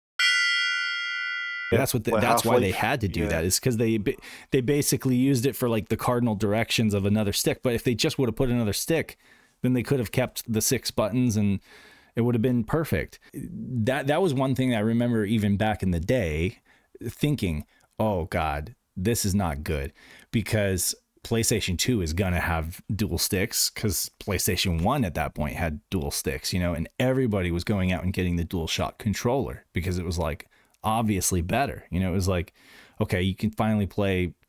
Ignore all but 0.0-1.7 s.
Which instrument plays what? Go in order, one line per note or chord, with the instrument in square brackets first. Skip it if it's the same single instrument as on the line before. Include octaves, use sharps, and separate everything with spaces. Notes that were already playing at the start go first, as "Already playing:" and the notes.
[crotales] F6 F#6 B6 C7 D7 F7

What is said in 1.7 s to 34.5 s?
Yeah, that's what the, like that's why they had to do Yeah. that is because they they basically used it for like the cardinal directions of another stick. But if they just would have put another stick then they could have kept the six buttons and it would have been perfect. That that was one thing i remember even back in the day thinking oh god this is not good. Because PlayStation 2 is going to have dual sticks because PlayStation 1 at that point had dual sticks, you know, and everybody was going out and getting the dual DualShock controller because it was like obviously better. You know, it was like, okay, you can finally play